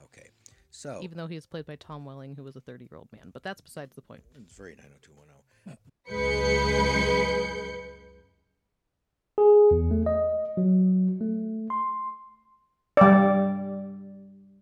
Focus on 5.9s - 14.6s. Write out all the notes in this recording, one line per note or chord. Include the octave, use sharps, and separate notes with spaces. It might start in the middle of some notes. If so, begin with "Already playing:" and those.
C#2 F#2 G#3 B4 G6 C#7
G#4
E2
A3
D#5
F#3
A3
C6
G3 D5